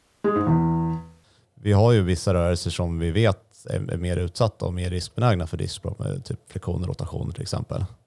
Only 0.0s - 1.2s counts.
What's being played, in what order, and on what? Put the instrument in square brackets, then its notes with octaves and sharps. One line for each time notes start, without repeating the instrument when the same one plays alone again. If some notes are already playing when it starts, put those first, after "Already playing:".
[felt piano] G#3
G#2
E2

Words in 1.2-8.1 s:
vi har ju vissa rörelser som vi vet är, är mer utsatta och mer riskbenägna för diskbråck, med typ flexion och rotation till exempel.